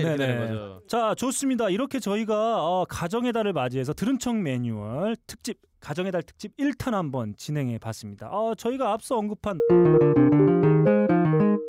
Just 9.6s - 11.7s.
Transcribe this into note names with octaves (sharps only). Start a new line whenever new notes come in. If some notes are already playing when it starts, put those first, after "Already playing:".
Already playing: A#4
F3 F4
D#3
A#4
D3
C3 D4
D3
G4
F3
D#3 G#4
G#3 C5
F3 D#4
D#3
A#4
G#3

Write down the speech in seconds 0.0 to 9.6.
이렇게 네네. 되는 거죠. 자, 좋습니다. 이렇게 저희가 어, 가정의 달을 맞이해서 들은 척 매뉴얼 특집 가정의 달 특집 1탄 한번 진행해 봤습니다. 어, 저희가 앞서 언급한